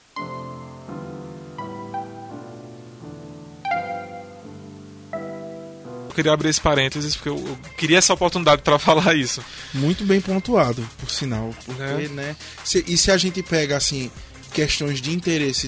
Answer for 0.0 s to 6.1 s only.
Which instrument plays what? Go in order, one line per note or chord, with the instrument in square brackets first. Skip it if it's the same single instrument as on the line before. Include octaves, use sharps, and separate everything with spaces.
[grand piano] F2 C3 F3 A3 D4 [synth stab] C6
[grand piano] E2 D3 G3 B3 F4
[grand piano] A2 G3 B3 E4 G4 [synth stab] B5
[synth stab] G5
[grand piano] B2 A3 D4 F4
E2 D3 A3 D4
[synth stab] G5
[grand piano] G2 F3 B3 [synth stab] F5
[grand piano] G2 D3 A3
[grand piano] D3 G3 B3 E4 [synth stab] E5
[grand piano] B2 B3 F4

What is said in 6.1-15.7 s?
queria abrir esse parênteses porque eu, eu queria essa oportunidade para falar isso. Muito bem pontuado, por sinal. Porque, É. né? se- e se a gente pega, assim, questões de interesse